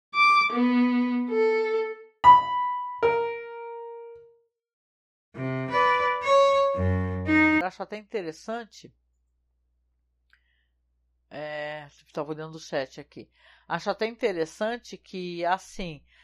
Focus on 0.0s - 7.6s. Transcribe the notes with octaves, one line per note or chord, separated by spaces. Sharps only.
D6
B3
A4
B5
A#4
C3
B4 D5
C#5
F#2
D#4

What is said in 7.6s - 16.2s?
Acho até interessante. É, estava olhando o chat aqui. Acho até interessante que, assim,